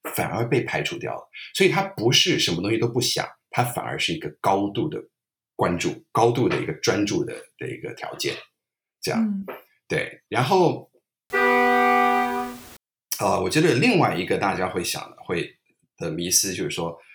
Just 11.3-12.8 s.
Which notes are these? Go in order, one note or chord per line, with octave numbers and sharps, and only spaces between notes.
B3 G4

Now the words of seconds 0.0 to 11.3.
反而被排除掉了。所以它不是什么东西都不想，它反而是一个高度的关注，高度的一个专注的的一个条件。这样，嗯，对，然后，